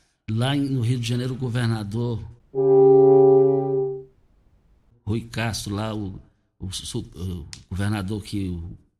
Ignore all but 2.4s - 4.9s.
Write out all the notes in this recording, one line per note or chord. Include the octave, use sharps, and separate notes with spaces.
C#3 G4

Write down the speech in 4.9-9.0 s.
Rui Castro, lá o, o, o governador que o